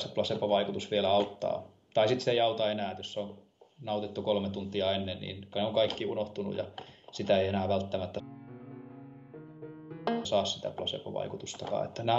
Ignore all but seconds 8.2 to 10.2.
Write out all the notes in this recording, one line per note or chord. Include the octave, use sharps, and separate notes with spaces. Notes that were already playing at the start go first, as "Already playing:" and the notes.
Already playing: A#2 C#3
B2
C#3
B2
C#3
D#3
D#3
E3
A#3